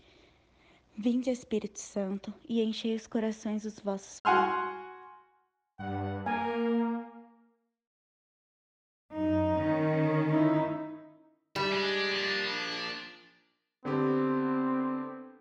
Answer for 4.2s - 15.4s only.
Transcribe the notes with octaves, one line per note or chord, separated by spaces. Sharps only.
F#4 F#5 G#5 C6 F6
G2 F#5
A#3 A#4 G#5
F#2 D#4
D#3 C#4
D#4 E4
G3 E5
G#3 D4 D5
F3 A#3
D3 B3 C4 G4